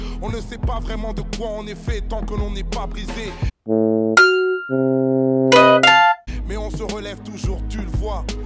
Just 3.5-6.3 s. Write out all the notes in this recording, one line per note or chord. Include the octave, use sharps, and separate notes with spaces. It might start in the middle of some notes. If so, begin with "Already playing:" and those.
A2
F#4 F6
C3
B4 D#5
F5 A5